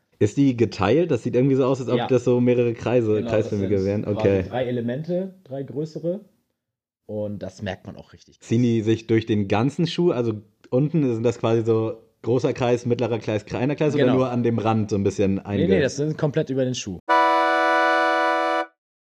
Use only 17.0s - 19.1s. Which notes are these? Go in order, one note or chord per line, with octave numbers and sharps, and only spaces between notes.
E4 B4 D5 F#5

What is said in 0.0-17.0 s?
Ist die geteilt? Das sieht irgendwie so aus, als ob Ja. das so mehrere Kreise, Genau, Kreisförmige wären. Okay. Drei Elemente, drei größere. Und das merkt man auch richtig. Ziehen die sich durch den ganzen Schuh? Also unten sind das quasi so großer Kreis, mittlerer Kreis, kleiner Kreis oder Genau. nur an dem Rand so ein bisschen Nee, einge... nee, das sind komplett über den Schuh.